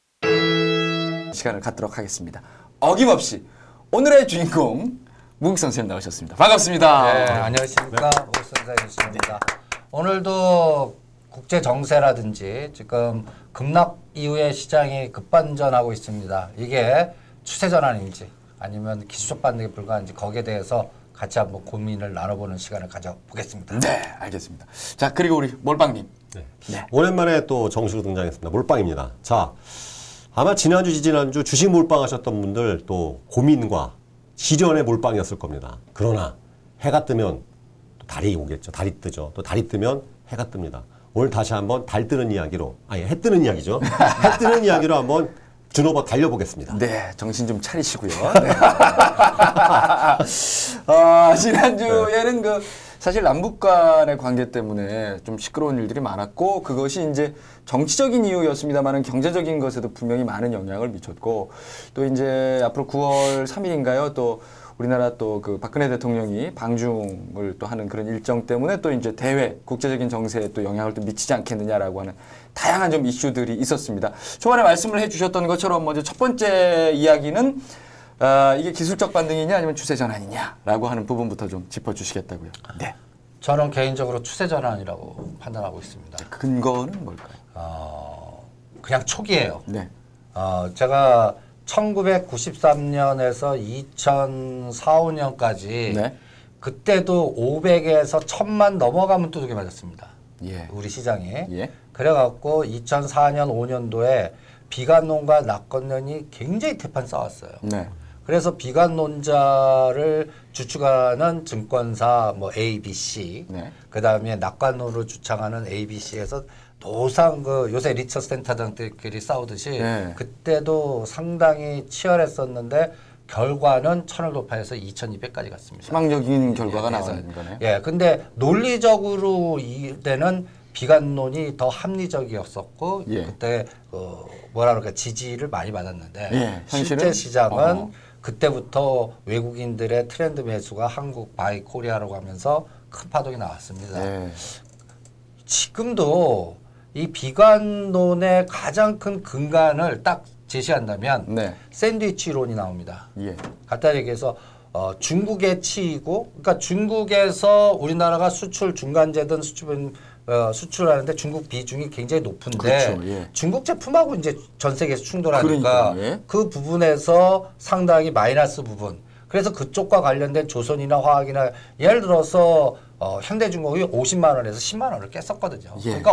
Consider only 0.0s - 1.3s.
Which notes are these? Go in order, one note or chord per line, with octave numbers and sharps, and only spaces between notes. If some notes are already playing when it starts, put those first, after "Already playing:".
E3 A4 E5